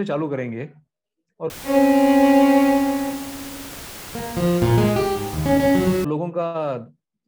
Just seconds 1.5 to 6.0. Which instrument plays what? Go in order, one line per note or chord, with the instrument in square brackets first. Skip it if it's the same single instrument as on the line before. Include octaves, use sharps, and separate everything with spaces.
[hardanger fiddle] C4 C#4
[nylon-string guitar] A#3
F3
A#2
G#3
G4
G#2
D#2
C#4
C#4
F#3
F#3